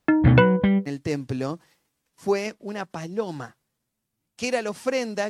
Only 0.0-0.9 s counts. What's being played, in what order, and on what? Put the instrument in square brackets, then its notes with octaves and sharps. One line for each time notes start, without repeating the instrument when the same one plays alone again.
[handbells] D#4
[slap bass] D2 B2 A3
[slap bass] F#3 [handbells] B4 B5
[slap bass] G3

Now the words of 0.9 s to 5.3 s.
el templo fue una paloma, que era la ofrenda